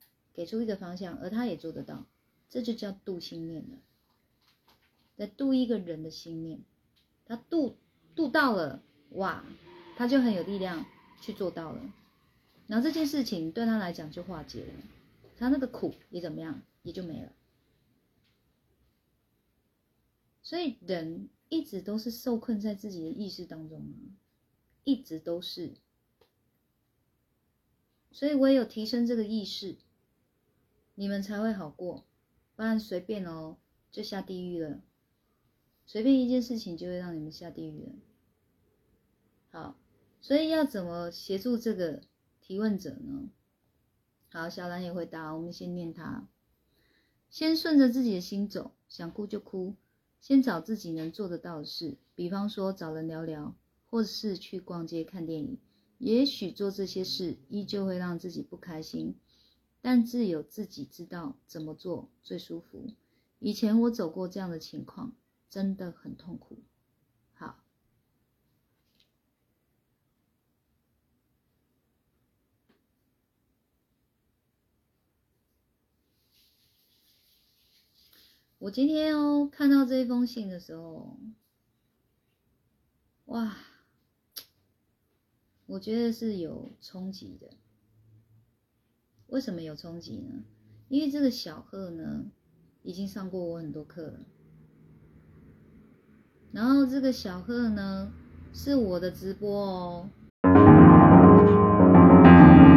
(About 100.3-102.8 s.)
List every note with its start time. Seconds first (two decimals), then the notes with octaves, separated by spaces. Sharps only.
100.44 F#2
100.55 G#2
100.66 D#2 D#3
100.78 F2 F3
101.00 F2 F3
101.11 F#2 F#3
101.23 G#2 G#3
101.79 F#2 F#3
101.94 F2 F3
102.10 F#2 F#3
102.24 F2 F3
102.40 D#2 D#3
102.55 C#3